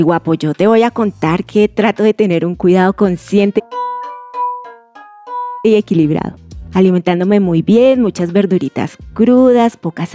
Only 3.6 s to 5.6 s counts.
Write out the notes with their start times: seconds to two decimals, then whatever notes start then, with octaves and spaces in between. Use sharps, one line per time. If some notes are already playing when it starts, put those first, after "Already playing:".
Already playing: A#3
3.71 B4
4.03 D5
4.34 B4
4.64 A#3
4.95 G#4
5.27 B4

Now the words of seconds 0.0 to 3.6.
guapo, yo te voy a contar que trato de tener un cuidado consciente